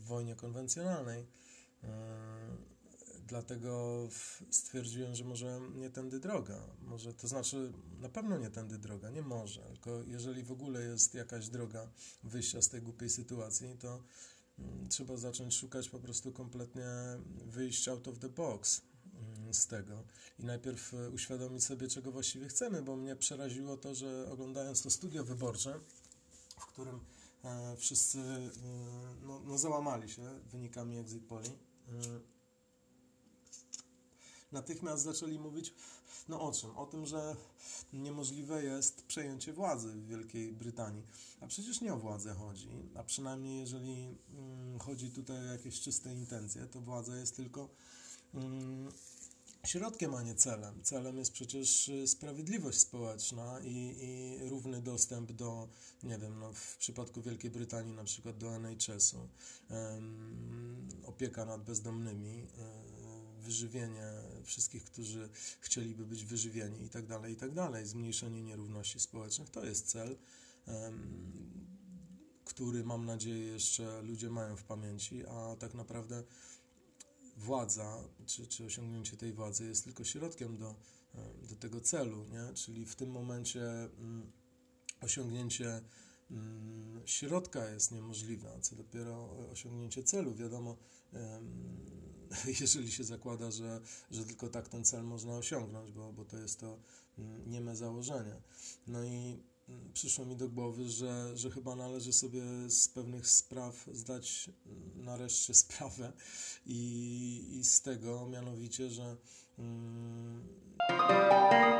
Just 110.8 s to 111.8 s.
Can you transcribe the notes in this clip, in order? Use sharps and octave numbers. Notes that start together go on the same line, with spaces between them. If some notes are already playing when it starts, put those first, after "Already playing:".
Already playing: F5
F3
D#6
G3
G3 G5
A#3
D#6